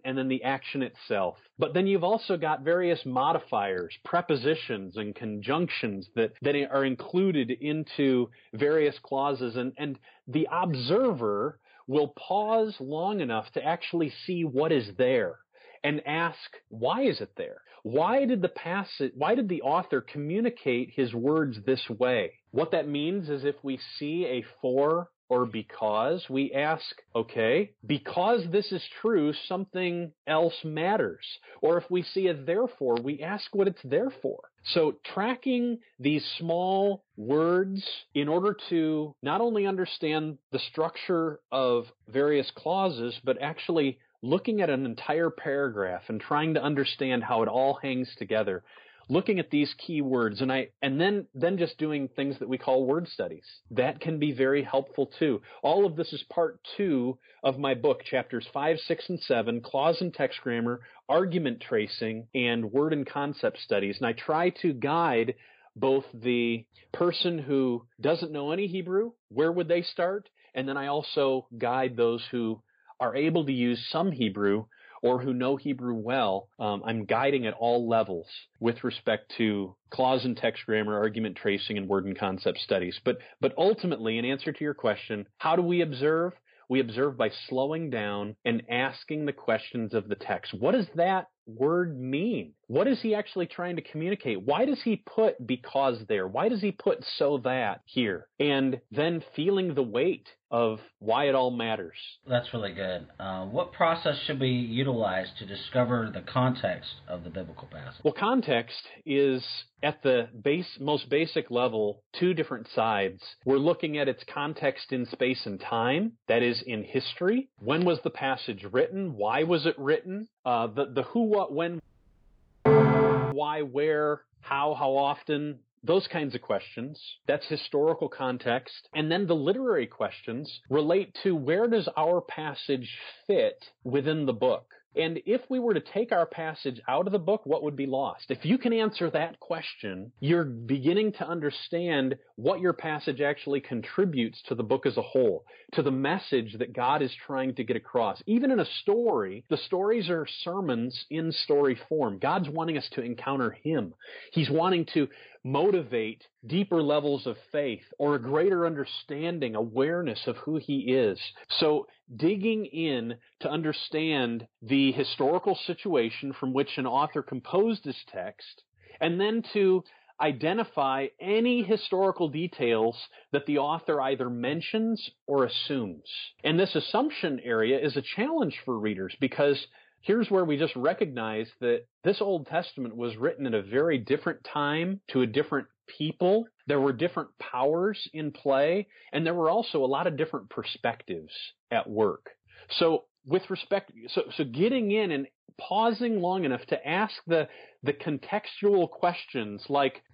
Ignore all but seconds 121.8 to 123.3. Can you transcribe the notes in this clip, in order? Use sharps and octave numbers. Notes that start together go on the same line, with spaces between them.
D2 C3 A3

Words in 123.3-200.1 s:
why, where, how, how often, those kinds of questions. That's historical context. And then the literary questions relate to where does our passage fit within the book? And if we were to take our passage out of the book, what would be lost? If you can answer that question, you're beginning to understand what your passage actually contributes to the book as a whole, to the message that God is trying to get across. Even in a story, the stories are sermons in story form. God's wanting us to encounter Him. He's wanting to motivate deeper levels of faith or a greater understanding, awareness of who He is. So digging in to understand the historical situation from which an author composed his text, and then to identify any historical details that the author either mentions or assumes. And this assumption area is a challenge for readers because here's where we just recognize that this Old Testament was written at a very different time to a different people. There were different powers in play, and there were also a lot of different perspectives at work. So with respect, so, so getting in and pausing long enough to ask the, the contextual questions like